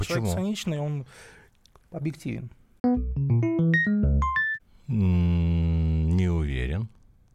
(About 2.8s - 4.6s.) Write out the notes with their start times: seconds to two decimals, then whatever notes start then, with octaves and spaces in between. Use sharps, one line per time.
2.84 B3
2.97 B1
3.17 C#3
3.30 A#2
3.43 E4
3.59 E3
3.74 A#6
3.87 G#3
4.03 C#2
4.22 C6
4.36 A6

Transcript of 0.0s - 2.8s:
что человек Почему? циничный, он объективен.